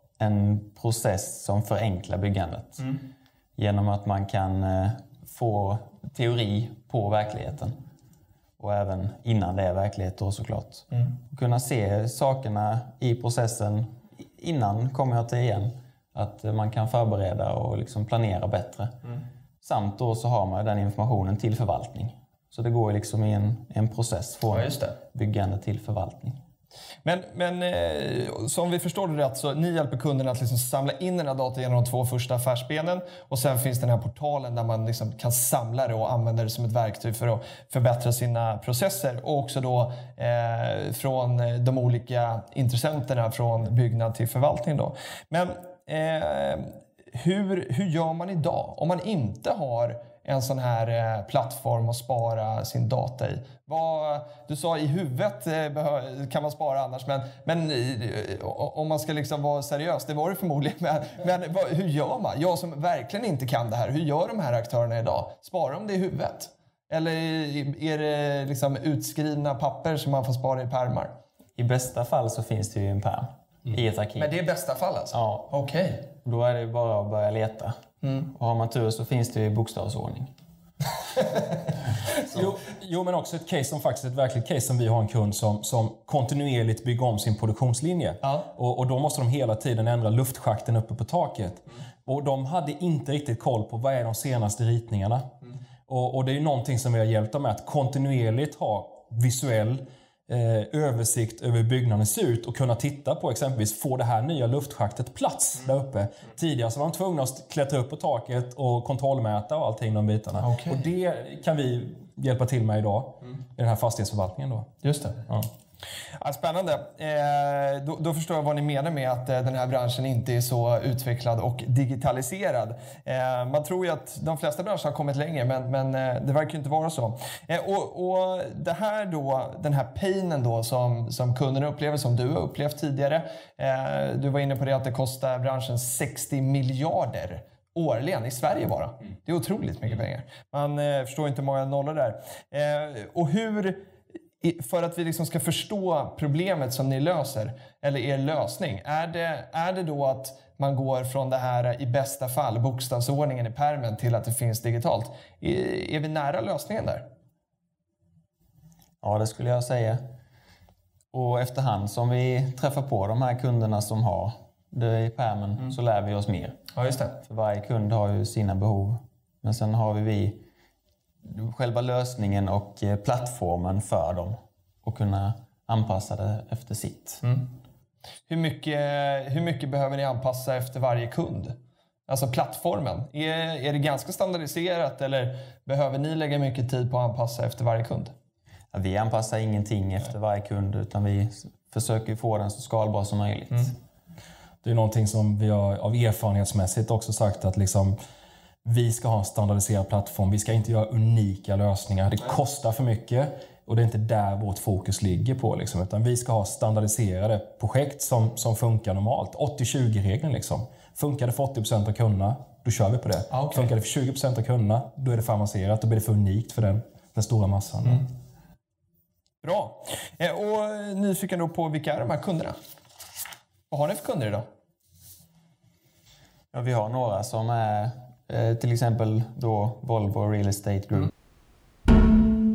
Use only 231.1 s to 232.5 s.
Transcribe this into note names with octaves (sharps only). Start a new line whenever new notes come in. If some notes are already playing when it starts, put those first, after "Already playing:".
A3